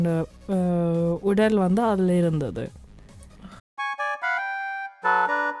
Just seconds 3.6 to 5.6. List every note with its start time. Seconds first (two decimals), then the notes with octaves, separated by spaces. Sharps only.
3.78 G#5 C#6
3.99 D5 G#5
4.22 F5 F#5 B5
4.38 G5
5.04 F#3 A4 B4 A5
5.28 D4 B4 A#5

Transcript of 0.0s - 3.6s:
அஹ், உடல் வந்து அதில் இருந்தது.